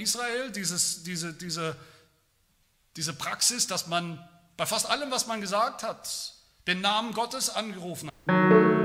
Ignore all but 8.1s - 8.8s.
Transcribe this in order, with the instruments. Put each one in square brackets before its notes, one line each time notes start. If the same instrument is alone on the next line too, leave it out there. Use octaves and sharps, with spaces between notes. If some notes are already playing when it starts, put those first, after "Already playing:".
[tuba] D#3 [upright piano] F#3
[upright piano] A3